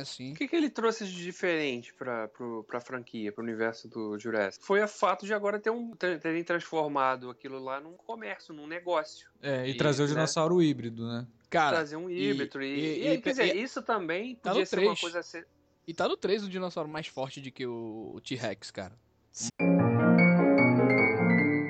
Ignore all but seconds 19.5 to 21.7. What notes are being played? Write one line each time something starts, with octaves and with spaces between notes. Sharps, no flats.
F3 G#3 C#4 D7
A#2
F3 A#3 D#4
F3 C#7
G#3 C#4 F4
B2 C#7
G#3 C4
C7
A2 C#7
F3 A#3
B6
D3 C7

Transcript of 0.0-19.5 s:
Assim. O que, que ele trouxe de diferente pra, pro, pra franquia, pro universo do Jurassic? Foi o fato de agora ter um, ter- terem transformado aquilo lá num comércio, num negócio. É, e, e, trazer o né? dinossauro híbrido, né? Cara, trazer um híbrido. E, e- e, e- quer dizer, e- isso também Tá podia ser uma três. coisa. a ser- e tá no 3 o dinossauro mais forte do que o, o T-Rex, cara. Sim.